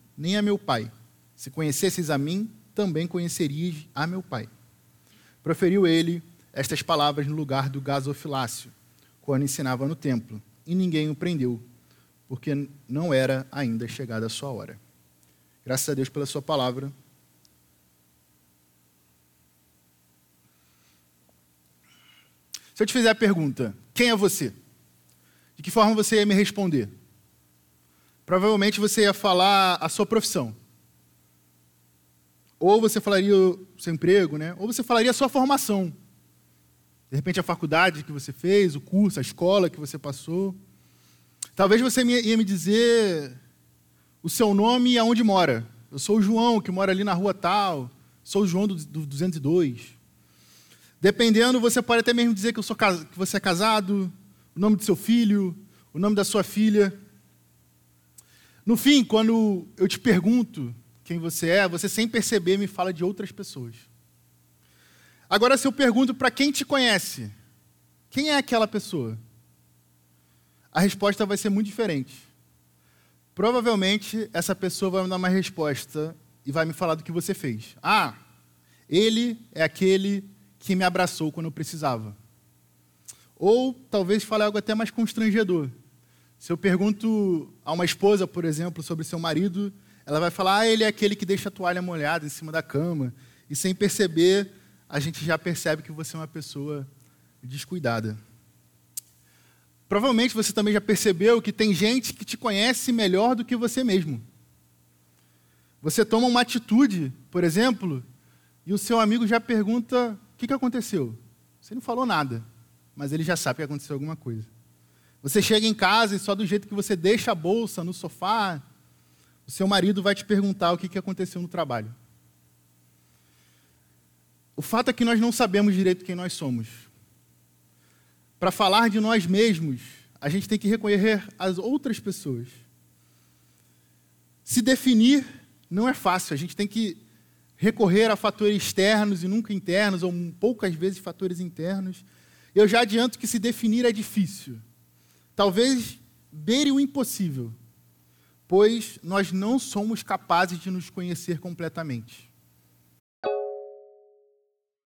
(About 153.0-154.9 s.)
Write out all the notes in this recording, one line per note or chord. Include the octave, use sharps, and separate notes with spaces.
G#4 C#5 D#5 F#5